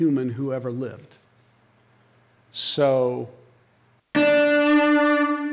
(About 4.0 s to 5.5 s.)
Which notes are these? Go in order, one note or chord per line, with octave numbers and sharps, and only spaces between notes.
D4